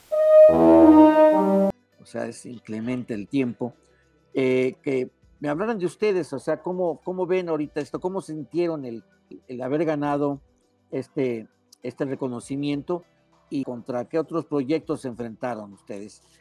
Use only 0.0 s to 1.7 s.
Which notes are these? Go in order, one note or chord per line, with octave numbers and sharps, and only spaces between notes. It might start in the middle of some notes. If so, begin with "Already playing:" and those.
D#5
E2
D#4
G3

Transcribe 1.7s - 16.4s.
o sea, es inclemente el tiempo, eh, que me hablaran de ustedes, o sea, cómo, cómo ven ahorita esto, cómo sintieron el, el haber ganado este, este reconocimiento y contra qué otros proyectos se enfrentaron ustedes